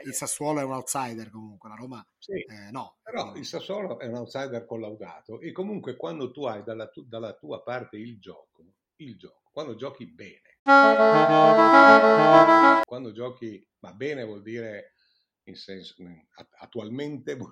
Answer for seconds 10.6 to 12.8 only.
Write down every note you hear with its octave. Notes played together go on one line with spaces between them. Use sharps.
C#4
A3
A3
D#3
D#3
A3
E4
C#4
A3
A3
D#3
E4
E4
C#4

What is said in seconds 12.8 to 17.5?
quando giochi, ma bene vuol dire in senso, attualmente